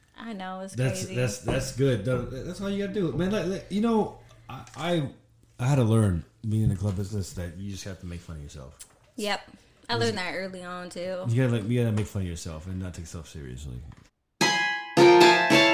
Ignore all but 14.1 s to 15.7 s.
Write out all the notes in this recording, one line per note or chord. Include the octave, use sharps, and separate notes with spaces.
G#5 B5 C6
F3 F4 A#4 G5
C5 E5 G#5 A5
E4 C#5 F5 A5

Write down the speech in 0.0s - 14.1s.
I know it's That's crazy. that's that's good. That's all you gotta do, man. Like, like, you know, I, I I had to learn being in the club business that you just have to make fun of yourself. yep. I learned that early on too. You gotta like, you gotta make fun of yourself and not take yourself seriously.